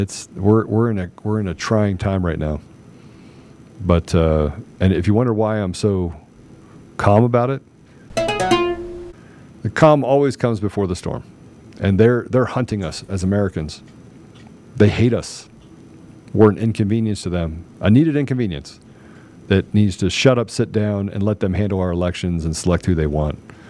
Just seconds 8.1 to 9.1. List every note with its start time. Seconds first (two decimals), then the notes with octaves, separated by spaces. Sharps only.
8.17 E4
8.28 G#4
8.40 F#3
8.51 F4